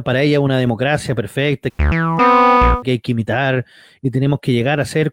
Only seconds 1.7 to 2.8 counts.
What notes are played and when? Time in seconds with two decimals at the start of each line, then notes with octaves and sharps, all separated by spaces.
1.79 D2
1.92 E3
2.19 B3 C4
2.61 A#1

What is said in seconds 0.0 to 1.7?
Para ella es una democracia perfecta